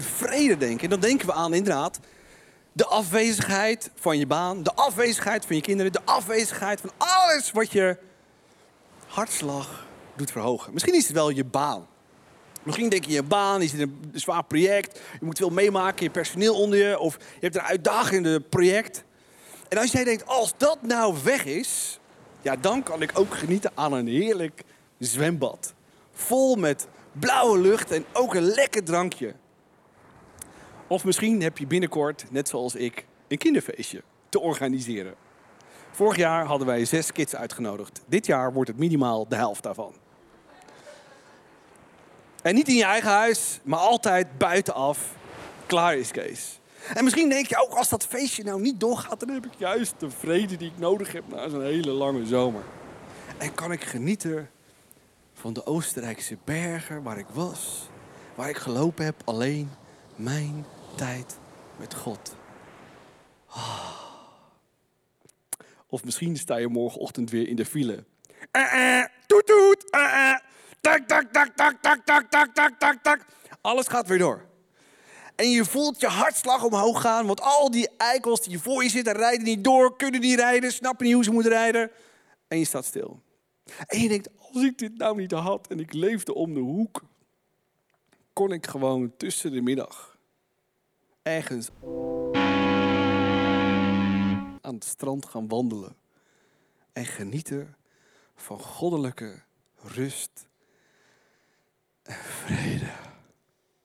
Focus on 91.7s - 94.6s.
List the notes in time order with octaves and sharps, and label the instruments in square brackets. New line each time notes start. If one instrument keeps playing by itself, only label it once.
[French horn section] C3 E4 B4
[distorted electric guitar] G2 [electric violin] C#4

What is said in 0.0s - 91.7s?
vrede denken, dan denken we aan inderdaad de afwezigheid van je baan, de afwezigheid van je kinderen, de afwezigheid van alles wat je hartslag doet verhogen. Misschien is het wel je baan. Misschien denk je je baan, is het een zwaar project, je moet veel meemaken, je personeel onder je, of je hebt een uitdagende project. En als jij denkt, als dat nou weg is, ja, dan kan ik ook genieten aan een heerlijk zwembad. Vol met blauwe lucht en ook een lekker drankje. Of misschien heb je binnenkort, net zoals ik, een kinderfeestje te organiseren. Vorig jaar hadden wij zes kids uitgenodigd. Dit jaar wordt het minimaal de helft daarvan. En niet in je eigen huis, maar altijd buitenaf. Klaar is Kees. En misschien denk je ook, als dat feestje nou niet doorgaat, dan heb ik juist de vrede die ik nodig heb na zo'n hele lange zomer. En kan ik genieten van de Oostenrijkse bergen waar ik was, waar ik gelopen heb alleen mijn tijd met God. Ah. Of misschien sta je morgenochtend weer in de file. Eh, eh, toet eh, eh. Tak, tak, tak, tak, tak, tak, tak, tak, tak, tak. Alles gaat weer door. En je voelt je hartslag omhoog gaan, want al die eikels die voor je zitten rijden niet door, kunnen niet rijden, snappen niet hoe ze moeten rijden. En je staat stil. En je denkt, als ik dit nou niet had en ik leefde om de hoek, kon ik gewoon tussen de middag ergens